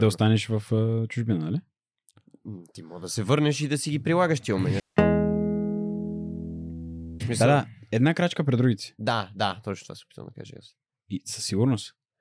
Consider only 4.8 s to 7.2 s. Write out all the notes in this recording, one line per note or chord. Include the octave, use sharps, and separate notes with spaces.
E2 G#3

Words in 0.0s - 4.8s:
да останеш в чужбина, нали? Ти може да се върнеш и да си ги прилагаш тия умения.